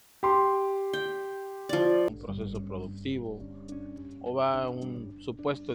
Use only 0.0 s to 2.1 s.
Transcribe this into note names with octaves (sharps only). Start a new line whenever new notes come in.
G4 C6
G5
F3 D5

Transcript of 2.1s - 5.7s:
un proceso productivo o va a un supuesto